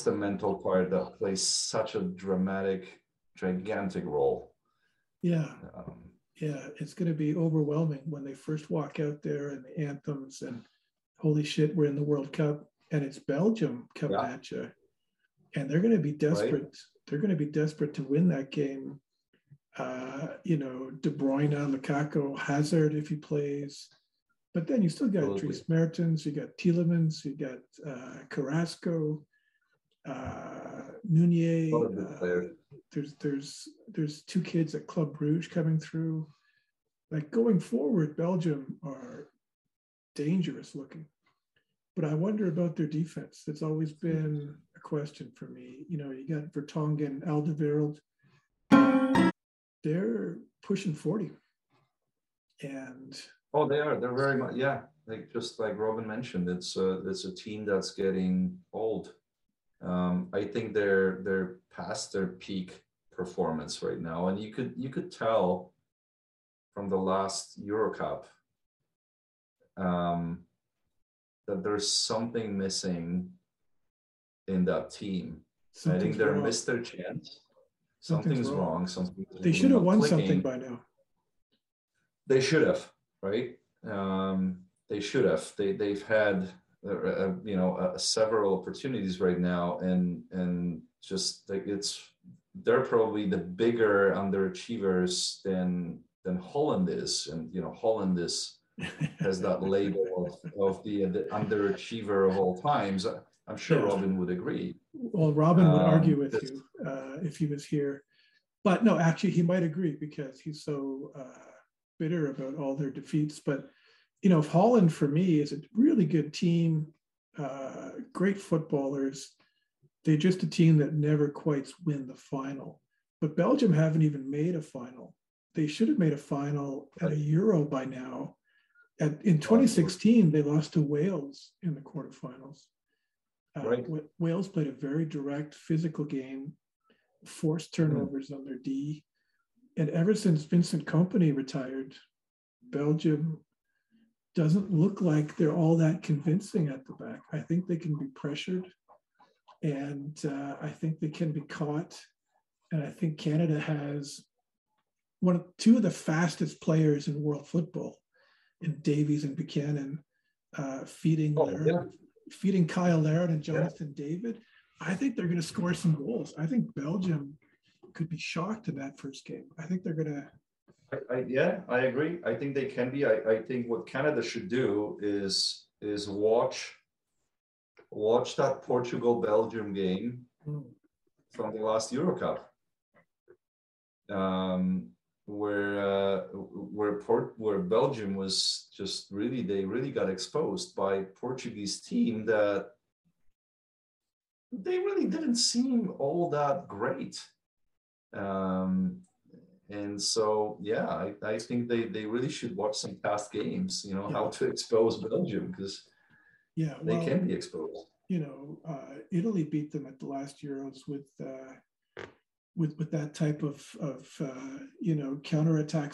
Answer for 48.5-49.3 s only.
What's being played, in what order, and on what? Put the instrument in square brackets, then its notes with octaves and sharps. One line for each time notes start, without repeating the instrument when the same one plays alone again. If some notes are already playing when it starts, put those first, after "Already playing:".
[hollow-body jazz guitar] A3 C4 [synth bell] C#4
[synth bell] F#3 G#6 [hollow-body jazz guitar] E4 A#5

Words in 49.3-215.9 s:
they're pushing 40. And oh, they are. They're very much, yeah. Like just like Robin mentioned, it's a, it's a team that's getting old. Um, I think they're they're past their peak performance right now, and you could you could tell from the last Euro Cup um, that there's something missing in that team. Something's I think they're missed their chance something's, wrong. wrong. Something they should have won clicking. something by now. They should have, right? Um, they should have. They they've had uh, uh, you know uh, several opportunities right now, and and just like it's they're probably the bigger underachievers than than Holland is, and you know Holland is has that label of, of the, the underachiever of all times. I'm sure yeah. Robin would agree. Well, Robin would um, argue with you uh, if he was here. But no, actually, he might agree because he's so uh, bitter about all their defeats. But, you know, Holland for me is a really good team, uh, great footballers. They're just a team that never quite win the final. But Belgium haven't even made a final. They should have made a final at a Euro by now. At, in 2016, they lost to Wales in the quarterfinals. Uh, right. Wales played a very direct physical game, forced hmm. turnovers mm. on their D. And ever since Vincent Kompany retired, Belgium doesn't look like they're all that convincing at the back. I think they can be pressured and uh, I think they can be caught. And I think Canada has one of two of the fastest players in world football in Davies and Buchanan uh, feeding oh, their, yeah feeding Cyle Larin and Jonathan yeah. David, I think they're going to score some goals. I think Belgium could be shocked in that first game. I think they're going to. I, I, yeah, I agree. I think they can be. I, I think what Canada should do is is watch watch that Portugal Belgium game mm. from the last Euro Cup. Um, where uh, where Port where Belgium was just really they really got exposed by Portuguese team that they really didn't seem all that great. Um, and so yeah, I, I think they, they really should watch some past games, you know, yeah. how to expose Belgium because yeah, well, they can be exposed. You know, uh, Italy beat them at the last Euros with uh, with with that type of of uh, you know counterattack